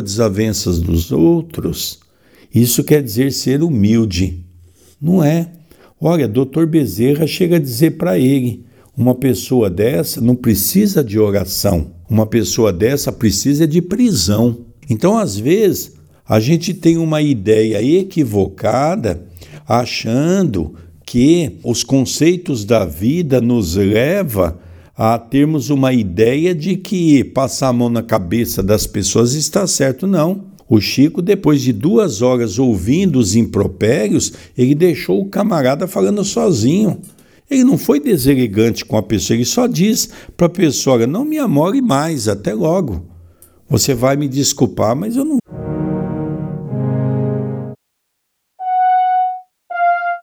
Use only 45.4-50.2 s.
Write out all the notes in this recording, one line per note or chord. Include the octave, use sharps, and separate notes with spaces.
A1 D#2 A2 D3 D#3 F#3
G#2 C3 G#3 A#3
F#5
F5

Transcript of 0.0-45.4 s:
as desavenças dos outros, isso quer dizer ser humilde. Não é. Olha, doutor Bezerra chega a dizer para ele: uma pessoa dessa não precisa de oração, uma pessoa dessa precisa de prisão. Então, às vezes, a gente tem uma ideia equivocada achando que os conceitos da vida nos leva a termos uma ideia de que passar a mão na cabeça das pessoas está certo. Não. O Chico, depois de duas horas ouvindo os impropérios, ele deixou o camarada falando sozinho. Ele não foi deselegante com a pessoa, ele só diz para a pessoa: não me amore mais, até logo. Você vai me desculpar, mas eu não